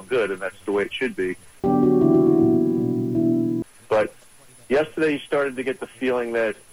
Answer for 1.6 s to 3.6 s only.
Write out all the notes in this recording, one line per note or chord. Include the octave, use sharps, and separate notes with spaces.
D3 F#3 B3 D4 G4
F#4
C#3 E3 A#3 D4 E4
F#4
E4
A#2 F#3 B3 D4 E4
B2 G3 B3 D4
E3 B3 D4 E4